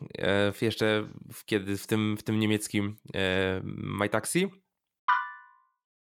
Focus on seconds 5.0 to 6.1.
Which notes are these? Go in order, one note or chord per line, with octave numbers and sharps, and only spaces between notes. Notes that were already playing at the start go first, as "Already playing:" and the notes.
B5 C6 D6 F6 F#6 A6